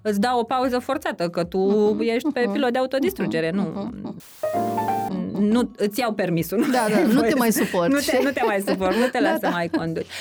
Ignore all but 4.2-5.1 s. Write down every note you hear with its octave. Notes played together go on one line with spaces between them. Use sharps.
D#5
A2 G3 A#3 D4 F4 F5
A5
G5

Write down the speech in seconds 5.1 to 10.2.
nu îți iau permisul. Da, da, ai nu voie te mai să- suporți. Nu te, nu te mai suport, nu te Da, las da. să mai conduci.